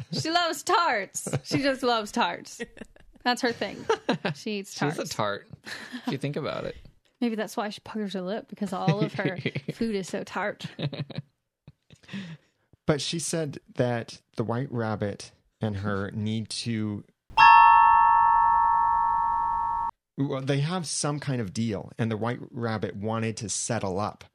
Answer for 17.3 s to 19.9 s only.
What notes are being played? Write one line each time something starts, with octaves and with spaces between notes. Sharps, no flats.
A5 A#5 C#6 E6 G#6 A6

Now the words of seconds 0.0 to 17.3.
She loves tarts. She just loves tarts. That's her thing. She eats tarts. She's tarts. a tart. If you think about it. Maybe that's why she puckers her lip because all of her food is so tart. But she said that the White Rabbit and her need to.